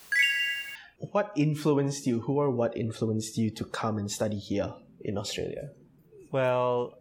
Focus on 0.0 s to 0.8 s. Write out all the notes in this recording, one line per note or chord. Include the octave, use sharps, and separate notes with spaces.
G#6 B6 C#7 F7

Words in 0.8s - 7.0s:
what influenced you? Who or what influenced you to come and study here in Australia? Well,